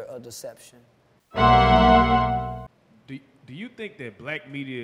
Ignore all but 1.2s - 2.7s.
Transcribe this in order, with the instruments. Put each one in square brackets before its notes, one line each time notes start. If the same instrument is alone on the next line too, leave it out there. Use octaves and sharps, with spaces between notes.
[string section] B1 G3 A#3 E5 F#5 C6